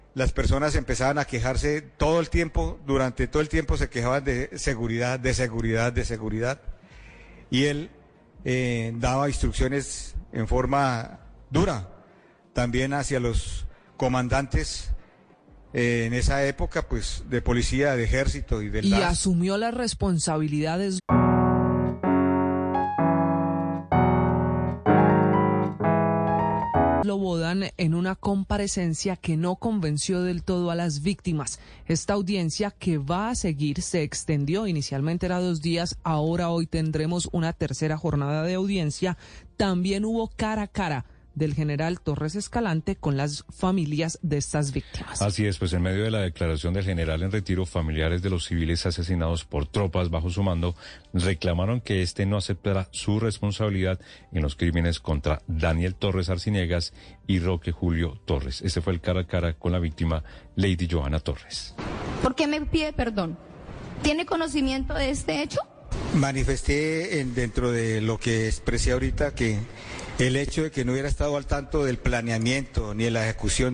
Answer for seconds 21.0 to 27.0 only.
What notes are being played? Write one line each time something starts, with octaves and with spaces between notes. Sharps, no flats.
E2 B2 F#3 C#6
F#2 C#3 F#3
G#5
F#2 E3
E2 B2 F#3 F#5
G#2 D#3 F#3 F#5
G#5
A#5
B5
G#2 E3
G#5
A#5
A#5
A#5
E2 C#3 E3 F#5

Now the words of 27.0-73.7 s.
Lobodan en una comparecencia que no convenció del todo a las víctimas. Esta audiencia que va a seguir se extendió, inicialmente era dos días, ahora hoy tendremos una tercera jornada de audiencia. También hubo cara a cara del general Torres Escalante con las familias de estas víctimas. Así es, pues en medio de la declaración del general en retiro, familiares de los civiles asesinados por tropas bajo su mando reclamaron que este no aceptará su responsabilidad en los crímenes contra Daniel Torres Arciniegas y Roque Julio Torres. Este fue el cara a cara con la víctima Lady Johanna Torres. ¿Por qué me pide perdón? ¿Tiene conocimiento de este hecho? Manifesté en, dentro de lo que expresé ahorita que el hecho de que no hubiera estado al tanto del planeamiento ni de la ejecución